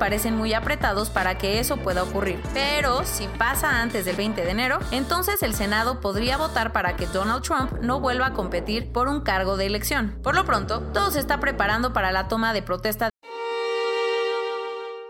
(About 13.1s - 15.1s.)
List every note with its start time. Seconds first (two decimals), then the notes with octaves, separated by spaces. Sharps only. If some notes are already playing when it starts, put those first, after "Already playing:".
13.29 G4 A#4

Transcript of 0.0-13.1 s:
parecen muy apretados para que eso pueda ocurrir. Pero si pasa antes del 20 de enero, entonces el Senado podría votar para que Donald Trump no vuelva a competir por un cargo de elección. Por lo pronto, todo se está preparando para la toma de protesta